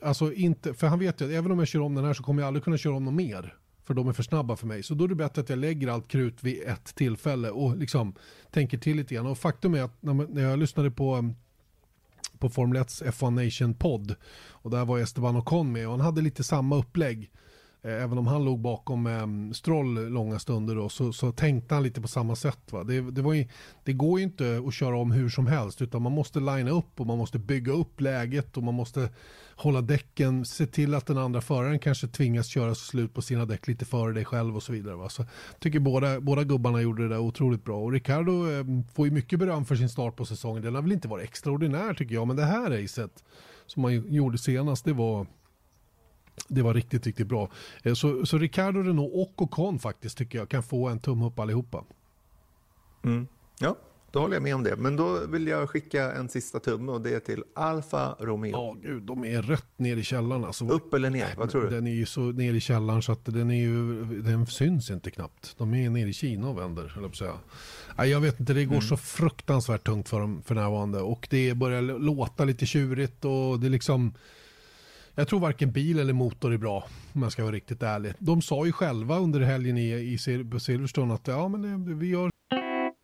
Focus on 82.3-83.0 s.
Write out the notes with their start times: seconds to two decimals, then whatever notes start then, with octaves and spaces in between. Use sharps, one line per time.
82.52 C4
82.57 F#4
82.61 E4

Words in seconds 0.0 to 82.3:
Alltså inte, för han vet ju att även om jag kör om den här så kommer jag aldrig kunna köra om någon mer. För de är för snabba för mig. Så då är det bättre att jag lägger allt krut vid ett tillfälle och liksom tänker till lite grann. Och faktum är att när jag lyssnade på um, på Formel 1 F1 Nation-podd och där var Esteban Ocon med och han hade lite samma upplägg. Eh, även om han låg bakom eh, Stroll långa stunder då, så, så tänkte han lite på samma sätt. Va? Det, det, var ju, det går ju inte att köra om hur som helst utan man måste linea upp och man måste bygga upp läget och man måste hålla däcken, se till att den andra föraren kanske tvingas köra slut på sina däck lite före dig själv och så vidare. Va? Så jag tycker båda, båda gubbarna gjorde det där otroligt bra och Ricardo eh, får ju mycket beröm för sin start på säsongen. Den har väl inte varit extraordinär tycker jag men det här racet som man gjorde senast det var det var riktigt, riktigt bra. Eh, så, så Ricardo Renault och Ocon faktiskt tycker jag kan få en tumme upp allihopa. Mm. Ja, då håller jag med om det. Men då vill jag skicka en sista tumme och det är till Alfa Romeo. Ja, gud, de är rätt ner i källaren. Alltså, upp eller ner? Vad tror du? Den är ju så ner i källaren så att den, är ju, den syns inte knappt. De är nere i Kina och vänder, jag säga. Nej, jag vet inte, det går mm. så fruktansvärt tungt för dem för närvarande. Och det börjar låta lite tjurigt och det är liksom jag tror varken bil eller motor är bra, om jag ska vara riktigt ärlig. De sa ju själva under helgen i, i Silverstone att ja, men det, vi gör